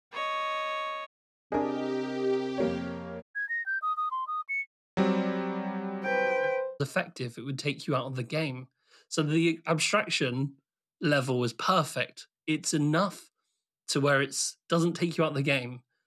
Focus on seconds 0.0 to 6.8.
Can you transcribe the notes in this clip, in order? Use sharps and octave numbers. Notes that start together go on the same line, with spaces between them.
C#5 D#5
C3 D4 G4 G#4 A#4 D#5
F2 A#3 C#5
G#6
A#6
G6
D#6
D#6
C6
D#6
C#7
F#3 G3 C4
B4 C5 G5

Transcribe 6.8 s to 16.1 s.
effective. It would take you out of the game. So the abstraction level was perfect. It's enough to where it doesn't take you out of the game